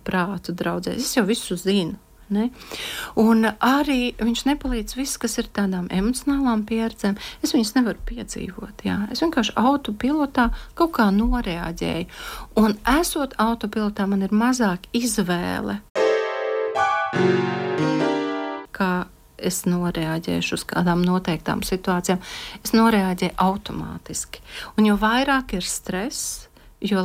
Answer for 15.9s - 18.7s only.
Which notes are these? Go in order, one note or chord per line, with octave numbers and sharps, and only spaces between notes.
E4 G4 A4 C5 C#5 D#5
E5 G5 G#5 C#6 D6 F#6
A#2 C#3 F#3
D#3 C4
D4 E4 G4 A#4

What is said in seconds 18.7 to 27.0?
kā es noreaģēšu uz kādām noteiktām situācijām. Es noreaģēju automātiski. Un jo vairāk ir stress, jo